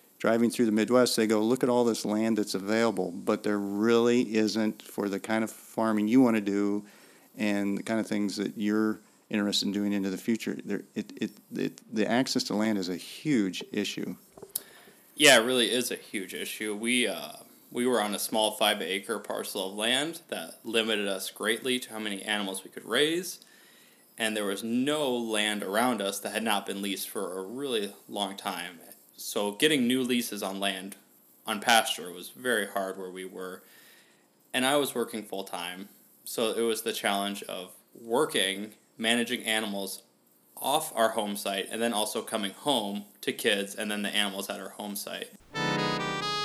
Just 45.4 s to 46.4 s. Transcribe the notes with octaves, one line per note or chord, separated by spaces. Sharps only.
D3 F3 G#3 B3 D#4 A4
G#4
G4
G#4